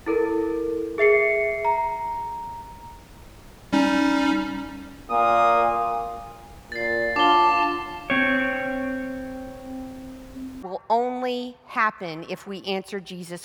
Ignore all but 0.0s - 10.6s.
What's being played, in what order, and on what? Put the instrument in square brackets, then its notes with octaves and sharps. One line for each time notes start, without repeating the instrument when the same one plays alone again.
[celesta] E4 A4 A#4
G#4 E5 C7 C#7
A#5
[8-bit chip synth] G3 C#4 D#4
[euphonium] A#2 [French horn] A#3 [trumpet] D#6
[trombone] A#2 [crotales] A6 C7
[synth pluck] D4 C#5 F#5 [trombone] F4 [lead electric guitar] A5 [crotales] D6 G7
[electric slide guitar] C4 C#5